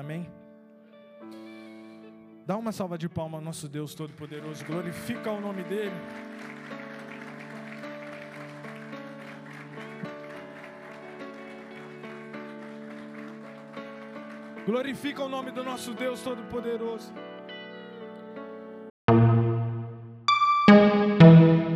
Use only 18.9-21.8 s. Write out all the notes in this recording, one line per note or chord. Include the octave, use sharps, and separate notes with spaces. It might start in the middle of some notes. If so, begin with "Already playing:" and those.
A#2
D6
G#3
E3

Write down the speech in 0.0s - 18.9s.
Amém? Dá uma salva de palmas ao nosso Deus Todo-Poderoso. Glorifica o nome dEle. Glorifica o nome do nosso Deus Todo-Poderoso.